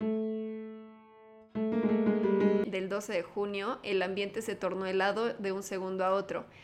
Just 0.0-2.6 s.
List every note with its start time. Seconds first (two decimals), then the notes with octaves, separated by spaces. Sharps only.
0.01 A3
1.55 A3
1.72 A#3
1.83 G#3
1.89 A3
2.06 G#3
2.23 G3
2.40 G#3